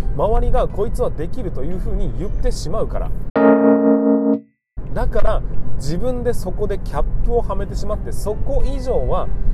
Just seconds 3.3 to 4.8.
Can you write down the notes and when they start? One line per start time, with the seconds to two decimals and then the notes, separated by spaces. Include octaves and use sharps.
3.36 A3 C#4 A#4 D#5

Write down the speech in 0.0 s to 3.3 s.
周りがこいつはできるという風に言ってしまうから